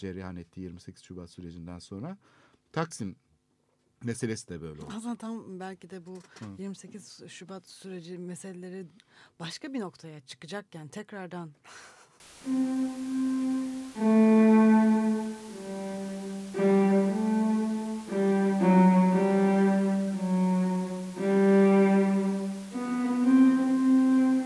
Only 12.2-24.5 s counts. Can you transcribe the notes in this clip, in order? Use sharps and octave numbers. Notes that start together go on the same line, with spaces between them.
C4
C4
A3
G3
G3
A3
G3
F#3
G3
F#3
G3
B3
C4
C4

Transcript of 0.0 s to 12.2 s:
cereyan ettiği 28 Şubat sürecinden sonra Taksim meselesi de böyle oldu. Aslında tam belki de bu Hı. 28 Şubat süreci meseleleri başka bir noktaya çıkacakken tekrardan